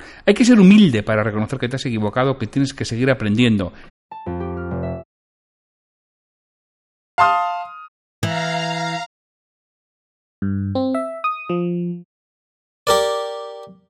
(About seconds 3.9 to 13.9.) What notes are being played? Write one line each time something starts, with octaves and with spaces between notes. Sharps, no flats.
A5
F2
G4
F6
F1
E5
F5 A5 C6 D#6 F6
E3 F5 A#5
G2
C4
E5
D#6
F3
G4 A#4 D5